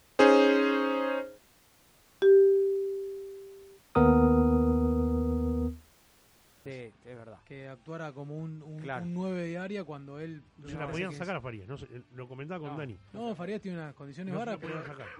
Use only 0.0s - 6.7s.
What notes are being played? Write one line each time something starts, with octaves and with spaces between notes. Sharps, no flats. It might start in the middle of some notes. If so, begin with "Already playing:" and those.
C#4 D#4 G#4 C5
G4
D#2 B3 A#4 D#6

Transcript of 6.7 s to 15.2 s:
Sí, es verdad. Que actuara como un, un, Claro. un 9 de área cuando él... Se me la podían sacar a Farías, no sé, lo comentaba con No. Dani. No, Farías tiene unas condiciones No se varas, lo pero, podían sacar.